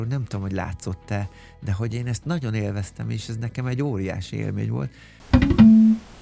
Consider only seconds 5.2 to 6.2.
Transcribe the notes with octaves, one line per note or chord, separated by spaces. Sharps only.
C4
C#4
F4
A3